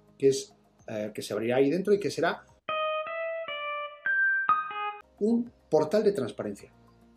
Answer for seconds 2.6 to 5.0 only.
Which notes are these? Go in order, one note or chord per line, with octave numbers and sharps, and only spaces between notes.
D#5
E5
D5
G6
D#6
G#4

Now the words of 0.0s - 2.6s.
que, es, eh, que se abrirá ahí dentro y que será